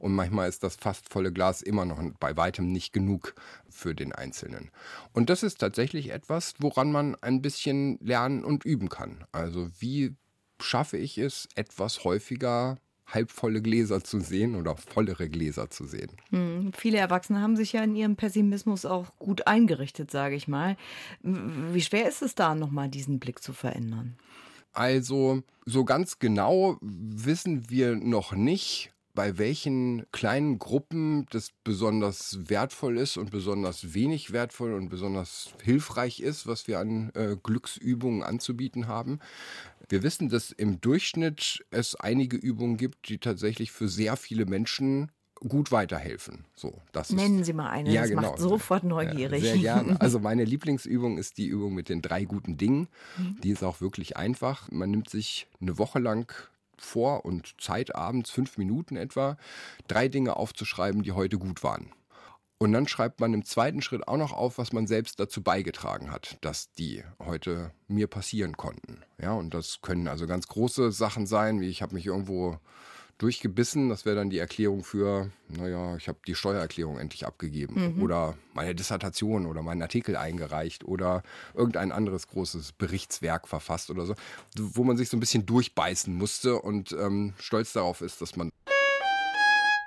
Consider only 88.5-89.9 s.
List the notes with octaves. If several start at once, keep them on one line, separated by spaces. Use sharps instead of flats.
C#5
G5
G#5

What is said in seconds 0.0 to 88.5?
Und manchmal ist das fast volle Glas immer noch bei weitem nicht genug für den Einzelnen. Und das ist tatsächlich etwas, woran man ein bisschen lernen und üben kann. Also wie schaffe ich es, etwas häufiger halbvolle Gläser zu sehen oder vollere Gläser zu sehen. Hm, viele Erwachsene haben sich ja in ihrem Pessimismus auch gut eingerichtet, sage ich mal. Wie schwer ist es da nochmal diesen Blick zu verändern? Also so ganz genau wissen wir noch nicht, bei welchen kleinen Gruppen das besonders wertvoll ist und besonders wenig wertvoll und besonders hilfreich ist, was wir an äh, Glücksübungen anzubieten haben. Wir wissen, dass im Durchschnitt es einige Übungen gibt, die tatsächlich für sehr viele Menschen gut weiterhelfen. So, das Nennen ist, Sie mal eine, ja, das genau. macht sofort neugierig. Ja, sehr gerne. Also meine Lieblingsübung ist die Übung mit den drei guten Dingen. Mhm. Die ist auch wirklich einfach. Man nimmt sich eine Woche lang vor und Zeit abends, fünf Minuten etwa, drei Dinge aufzuschreiben, die heute gut waren. Und dann schreibt man im zweiten Schritt auch noch auf, was man selbst dazu beigetragen hat, dass die heute mir passieren konnten. Ja, und das können also ganz große Sachen sein, wie ich habe mich irgendwo durchgebissen. Das wäre dann die Erklärung für, naja, ich habe die Steuererklärung endlich abgegeben mhm. oder meine Dissertation oder meinen Artikel eingereicht oder irgendein anderes großes Berichtswerk verfasst oder so, wo man sich so ein bisschen durchbeißen musste und ähm, stolz darauf ist, dass man